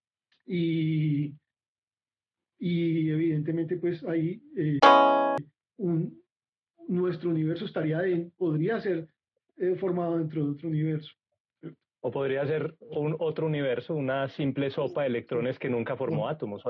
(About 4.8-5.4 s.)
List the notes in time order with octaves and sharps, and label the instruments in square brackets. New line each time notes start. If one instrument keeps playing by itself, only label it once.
[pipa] E3 G#3 B3 C#4